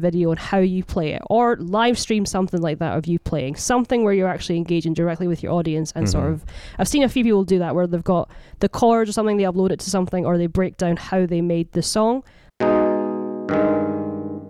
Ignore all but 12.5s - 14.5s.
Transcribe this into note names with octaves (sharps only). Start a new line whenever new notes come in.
B2 G#3 D#4
G2 D#3 G#3